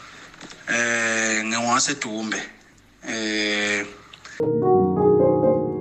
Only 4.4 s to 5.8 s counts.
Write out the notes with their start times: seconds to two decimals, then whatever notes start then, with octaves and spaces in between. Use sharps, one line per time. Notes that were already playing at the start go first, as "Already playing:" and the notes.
Already playing: D#3 D#4 A#4
4.51 A#3
4.62 F#4
4.74 F#2
4.96 D#3 G#4
5.20 D#4 C5
5.42 A#3 C5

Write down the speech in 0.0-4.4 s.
eh ngiwasedumbe eh